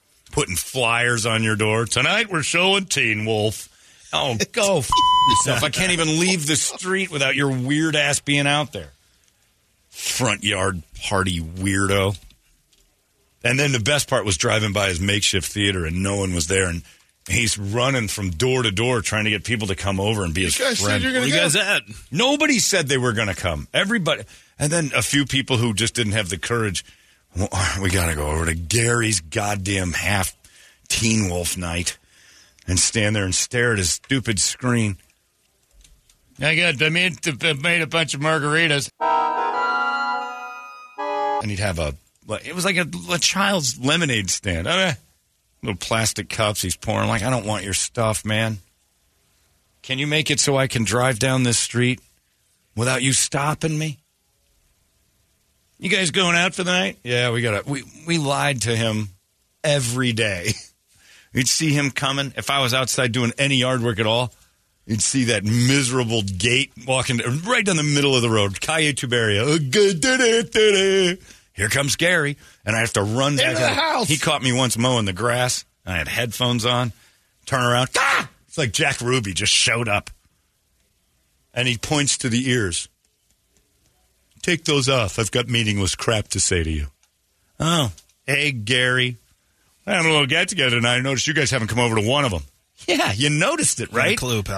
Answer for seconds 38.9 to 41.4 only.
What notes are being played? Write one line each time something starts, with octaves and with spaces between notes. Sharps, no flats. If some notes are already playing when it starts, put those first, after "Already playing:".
B3 D#4 E4 A#4 E5 G5
B3 E4 F4 G#4 A#4 B4
B3 C#4 B5 F6
D#6
D4 G#4 G#5 B5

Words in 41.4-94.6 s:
And he'd have a, it was like a, a child's lemonade stand. I mean, little plastic cups he's pouring. Like, I don't want your stuff, man. Can you make it so I can drive down this street without you stopping me? You guys going out for the night? Yeah, we got to. We we lied to him every day. You'd see him coming. If I was outside doing any yard work at all, you'd see that miserable gate walking right down the middle of the road. Calle Tuberia. Good, da-da, da-da. Here comes Gary, and I have to run back. Into the out. house. He caught me once mowing the grass. I had headphones on. Turn around. Ah! It's like Jack Ruby just showed up, and he points to the ears. Take those off. I've got meaningless crap to say to you. Oh, hey, Gary. I had a little get together tonight. I noticed you guys haven't come over to one of them. Yeah, you noticed it, right? clue, pal.